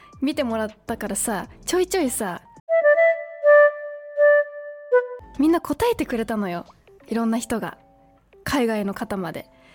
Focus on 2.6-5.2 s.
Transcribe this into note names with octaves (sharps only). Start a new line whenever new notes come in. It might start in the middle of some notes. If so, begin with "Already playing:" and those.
E5
D5
E5
D5
D5
B4